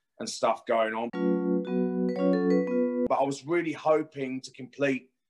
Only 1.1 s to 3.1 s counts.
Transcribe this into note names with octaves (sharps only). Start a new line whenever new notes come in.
F#3 A3 C#4 F4 B4
F#3 B3 F#4
B4
F#3 C#4 F4 C#5
A4
B4
B3 F4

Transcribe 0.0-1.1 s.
and stuff going on.